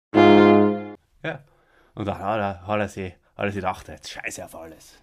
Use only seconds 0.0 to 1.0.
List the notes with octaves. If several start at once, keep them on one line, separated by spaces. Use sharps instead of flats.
G#2 F4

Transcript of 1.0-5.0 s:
Ja. Und dann hat er, hat er sich, hat er sich gedacht, jetzt scheiße auf alles.